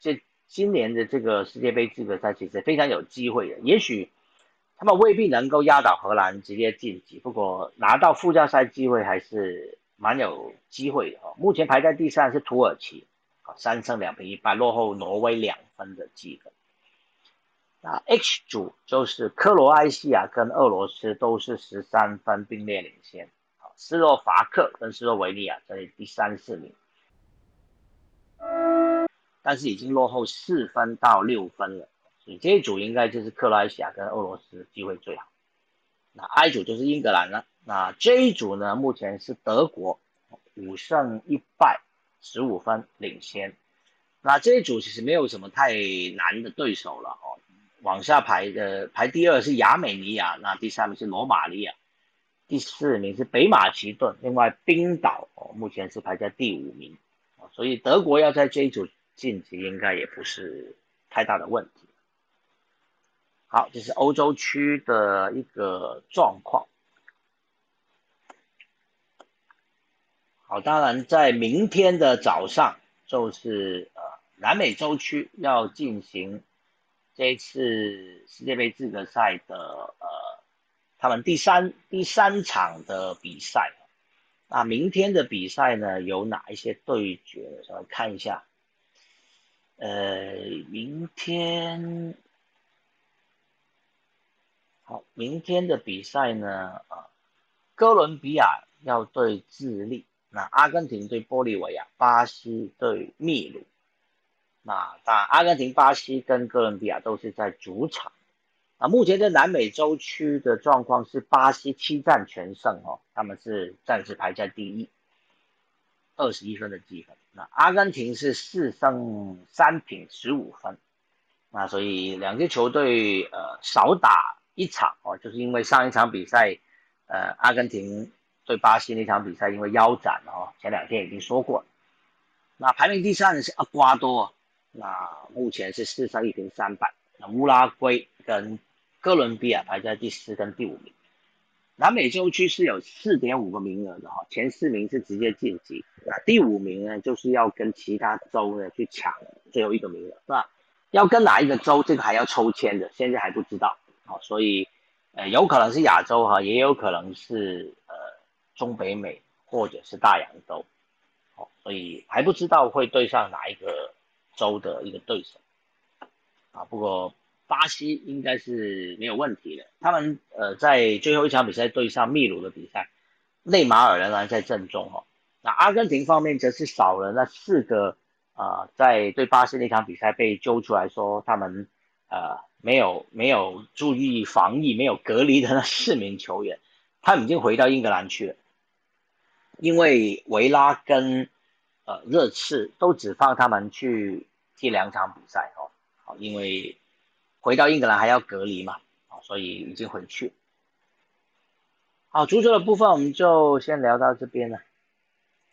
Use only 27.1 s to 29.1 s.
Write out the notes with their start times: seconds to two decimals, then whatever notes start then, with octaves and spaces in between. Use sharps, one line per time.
28.42 C#4 E4 D#5 E5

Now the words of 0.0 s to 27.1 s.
这今年的这个世界杯资格赛其实非常有机会的，也许他们未必能够压倒荷兰直接晋级，不过拿到附加赛机会还是蛮有机会的哦。目前排在第三是土耳其，啊，三胜两平一败，落后挪威两分的积分。那 H 组就是克罗埃西亚跟俄罗斯都是十三分并列领先，啊，斯洛伐克跟斯洛维尼亚在第三四名，